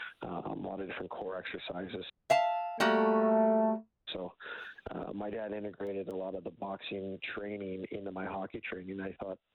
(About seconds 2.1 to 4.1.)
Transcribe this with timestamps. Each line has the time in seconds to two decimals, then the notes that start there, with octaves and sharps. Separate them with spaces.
2.30 E5 F5 A5
2.80 G3 A3 A#3 F#4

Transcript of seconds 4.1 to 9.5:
So uh, my dad integrated a lot of the boxing training into my hockey training. I thought